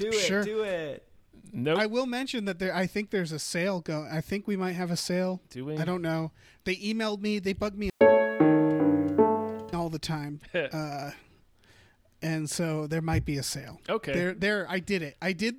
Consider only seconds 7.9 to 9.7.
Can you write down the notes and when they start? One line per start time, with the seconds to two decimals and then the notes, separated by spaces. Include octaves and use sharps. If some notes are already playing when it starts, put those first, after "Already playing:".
8.01 A3 C#5
8.40 D#3
8.80 G2
9.18 A3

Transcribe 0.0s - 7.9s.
do it. Sure. Do it. Nope. I will mention that there. I think there's a sale going. I think we might have a sale. Do we? I don't know. They emailed me. They bug me